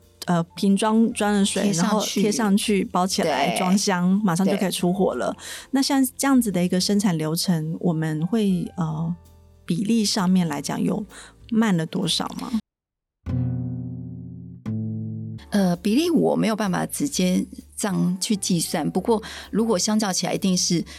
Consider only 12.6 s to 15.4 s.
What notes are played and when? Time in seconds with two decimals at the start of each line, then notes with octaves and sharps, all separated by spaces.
13.26 F2 B2
14.66 A2 D#3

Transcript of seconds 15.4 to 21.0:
呃，比例我没有办法直接。这样去计算，不过如果相较起来，一定是